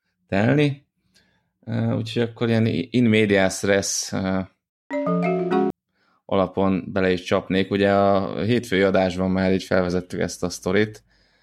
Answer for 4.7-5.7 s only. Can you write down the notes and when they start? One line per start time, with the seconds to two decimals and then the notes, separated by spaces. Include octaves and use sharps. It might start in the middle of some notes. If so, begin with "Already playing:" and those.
4.91 C#4 D5
5.06 F3 A4
5.23 F#4 E5 F5
5.39 F4
5.51 G#3 C#4 F#4 G#4 F#5 C#6